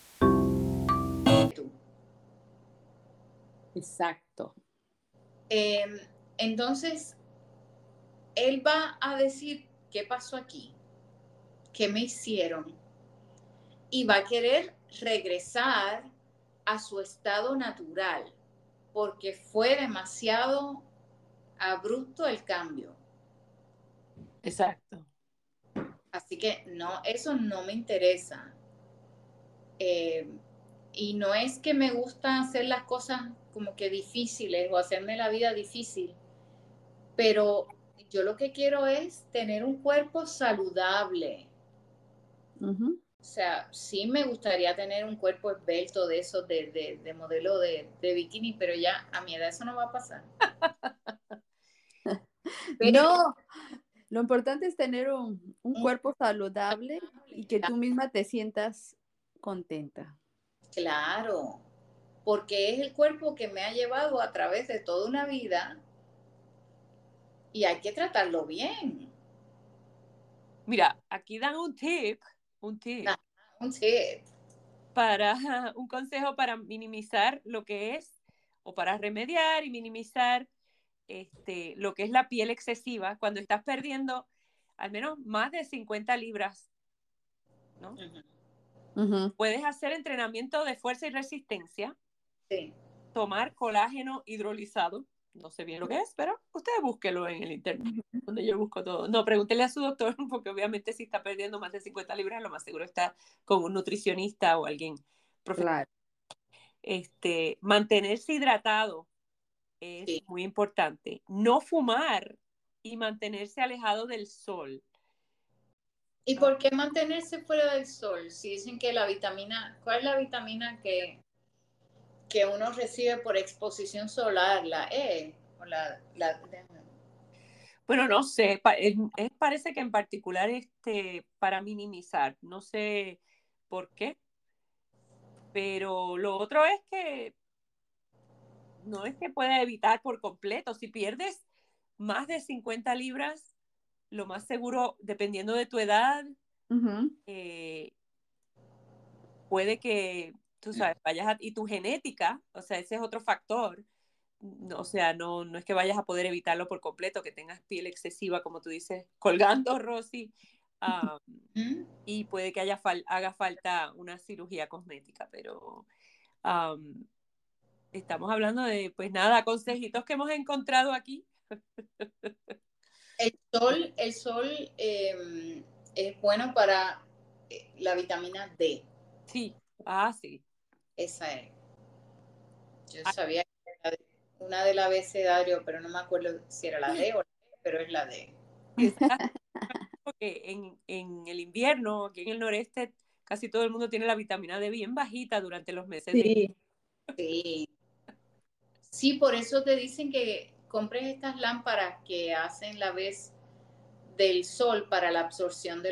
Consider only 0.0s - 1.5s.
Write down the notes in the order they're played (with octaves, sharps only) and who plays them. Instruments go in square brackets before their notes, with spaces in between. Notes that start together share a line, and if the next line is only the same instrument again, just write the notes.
[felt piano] C2 [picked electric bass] F2 C3 F3 [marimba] G4 C#6
[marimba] D6
[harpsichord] A2 D#3 A3 [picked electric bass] C4